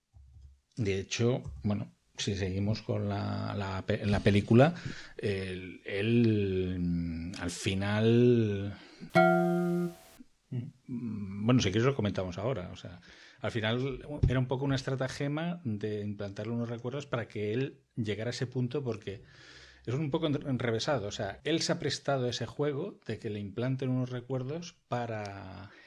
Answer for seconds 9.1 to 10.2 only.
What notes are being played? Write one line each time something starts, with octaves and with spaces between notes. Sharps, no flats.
F3 E5 F#5 F6